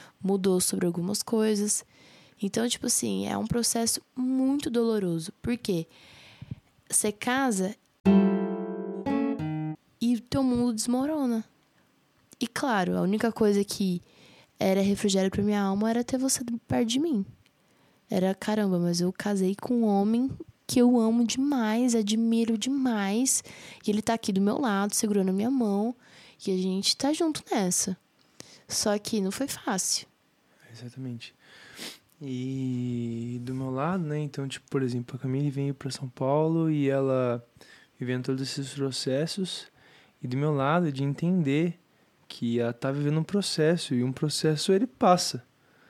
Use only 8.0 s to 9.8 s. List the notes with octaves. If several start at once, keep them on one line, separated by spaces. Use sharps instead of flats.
F#3 G3 E4 F4 G4 A4
A3 A#3 C#4
D#3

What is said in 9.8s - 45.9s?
e teu mundo desmorona. E claro, a única coisa que era refrigério pra minha alma era ter você perto de mim. Era caramba, mas eu casei com um homem que eu amo demais, admiro demais. E ele tá aqui do meu lado, segurando a minha mão. E a gente tá junto nessa. Só que não foi fácil. Exatamente. E do meu lado, né? Então, tipo, por exemplo, a Camille veio para São Paulo e ela vivendo todos esses processos. E do meu lado, de entender que ela tá vivendo um processo e um processo ele passa.